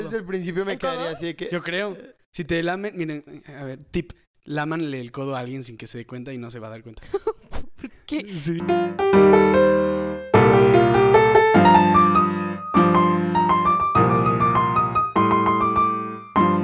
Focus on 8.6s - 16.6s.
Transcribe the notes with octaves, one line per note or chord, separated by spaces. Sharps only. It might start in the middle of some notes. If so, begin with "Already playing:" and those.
Already playing: G2 F3
F4
G4
D#2 D#3 G3 G4
A4
C5
C2 A#2 G3 A4
G4
F4
G4
A4
A4
G2 F3 F5
A#5
A5
D6
D#6
G2 F3 D6
C6
A#5
C6
D6
D6
C2 A#2 F3 D#6
D6
D#6
D6
C6
D#6
D#6
A2 G3 C6
C6
C6
D6
D6
G2 F3 C6